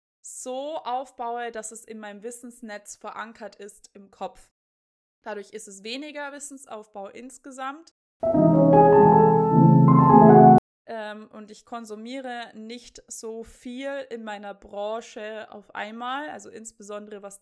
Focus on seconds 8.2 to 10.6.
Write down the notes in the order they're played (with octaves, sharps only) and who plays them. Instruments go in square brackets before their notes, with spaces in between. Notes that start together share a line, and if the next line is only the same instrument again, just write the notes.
[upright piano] E5
C3 E3 G#3 D#4 D#5
C#4 C#5
G#4 G#5
C3 E3 G#3 A5
G#5
A4 A5
C#3 E3 A3 C4
C6
A5
C#3 E3 A3 C4 G#4 G#5
E5
F#4 F#5